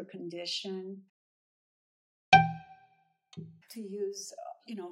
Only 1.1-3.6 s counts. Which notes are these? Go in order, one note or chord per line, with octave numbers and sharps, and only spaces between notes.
G5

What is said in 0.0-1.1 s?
condition,